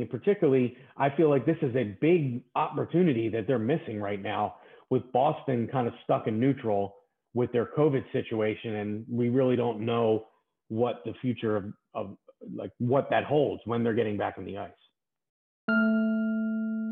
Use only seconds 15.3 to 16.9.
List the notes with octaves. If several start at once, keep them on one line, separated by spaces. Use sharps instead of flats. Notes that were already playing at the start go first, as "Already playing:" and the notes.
A3 F6